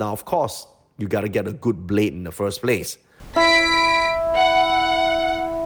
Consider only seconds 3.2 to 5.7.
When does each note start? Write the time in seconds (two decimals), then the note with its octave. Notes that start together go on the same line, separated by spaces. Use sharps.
3.36 E4 B6 D7
4.37 F#5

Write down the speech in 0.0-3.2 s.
Now, of course, you got to get a good blade in the first place.